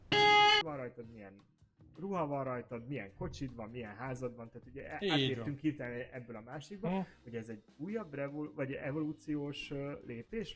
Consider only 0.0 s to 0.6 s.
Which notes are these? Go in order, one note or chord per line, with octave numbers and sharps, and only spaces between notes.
G#4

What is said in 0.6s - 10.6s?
van rajtad, milyen ruha van rajtad, milyen kocsid van, milyen házad van, tehát ugye átértünk hirtelen ebből a másikba, Hm. hogy ez egy újabb revol- vagy evolúciós lépés